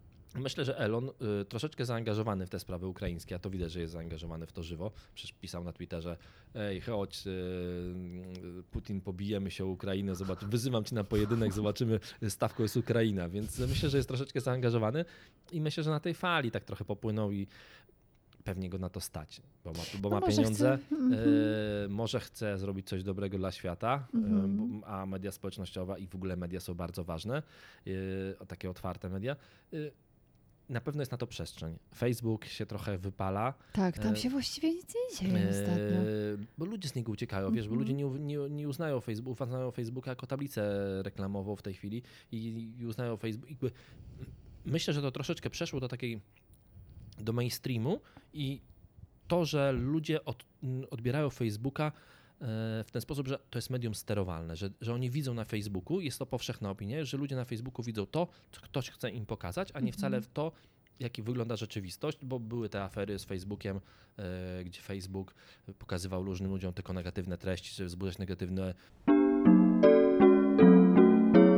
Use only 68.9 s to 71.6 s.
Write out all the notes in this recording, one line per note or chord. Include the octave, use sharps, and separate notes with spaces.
B3 D4 G4
F#3 A#3 D#4
C#4 F#4 A4 D5
G#3 C#4 F#4
F#3 A3 C4 F4 A4
A3 C#4 F#4
F#3 B3 E4 G#4 C#5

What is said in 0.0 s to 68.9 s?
Myślę, że Elon y, troszeczkę zaangażowany w te sprawy ukraińskie, a to widać, że jest zaangażowany w to żywo. Przecież pisał na Twitterze, ej, chodź, y, y, Putin, pobijemy się o Ukrainę, zobacz, wyzywam cię na pojedynek, zobaczymy, stawką jest Ukraina, więc myślę, że jest troszeczkę zaangażowany i myślę, że na tej fali tak trochę popłynął i pewnie go na to stać, bo ma, bo No ma może pieniądze, chce, mhm. y, może chce zrobić coś dobrego dla świata, y, Mhm. bo- a media społecznościowe i w ogóle media są bardzo ważne, y, o takie otwarte media. Na pewno jest na to przestrzeń. Facebook się trochę wypala. tak, tam e, się właściwie nic nie dzieje ostatnio. e, bo ludzie z niego uciekają, wiesz, bo Mhm. ludzie nie, nie, nie uznają Facebooka, uznają Facebooka jako tablicę reklamową w tej chwili i, i uznają Facebook. Jakby, myślę, że to troszeczkę przeszło do takiej do mainstreamu i to, że ludzie od, odbierają Facebooka w ten sposób, że to jest medium sterowalne, że, że oni widzą na Facebooku, jest to powszechna opinia, że ludzie na Facebooku widzą to, co ktoś chce im pokazać, a nie wcale w to, jak wygląda rzeczywistość, bo były te afery z Facebookiem, e, gdzie Facebook pokazywał różnym ludziom tylko negatywne treści, żeby wzbudzać negatywne